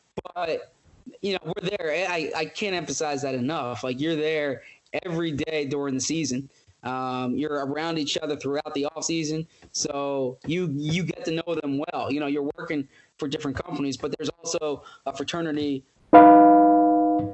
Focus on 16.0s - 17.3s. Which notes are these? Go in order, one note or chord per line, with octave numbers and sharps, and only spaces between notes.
D#4 B4 F5